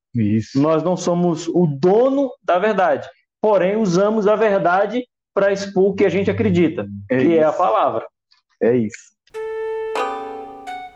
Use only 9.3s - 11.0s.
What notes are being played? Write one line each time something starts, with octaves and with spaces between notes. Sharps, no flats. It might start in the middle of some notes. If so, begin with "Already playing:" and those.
A4
C#3 B3 G4
F#5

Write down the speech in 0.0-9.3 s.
Isso. Nós não somos o dono da verdade, porém usamos a verdade para expor o que a gente acredita, é que isso. é a palavra. É isso.